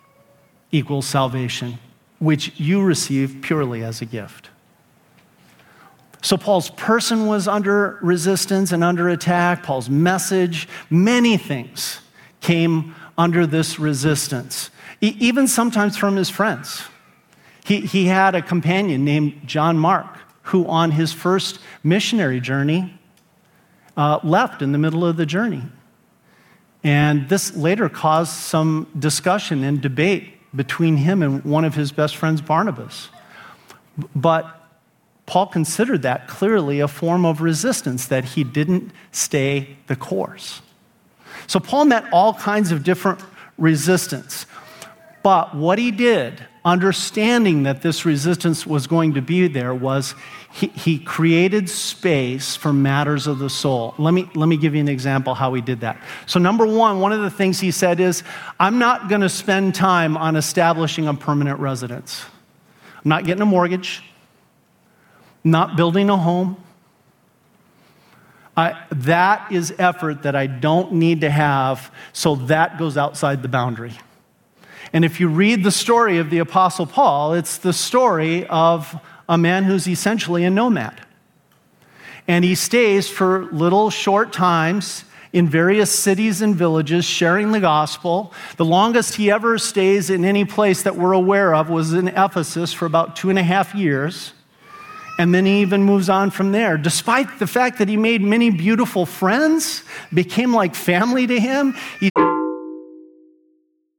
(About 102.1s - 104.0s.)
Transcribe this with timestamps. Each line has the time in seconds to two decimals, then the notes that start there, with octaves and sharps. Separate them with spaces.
102.16 D#4 F#4 G#4 B4 B5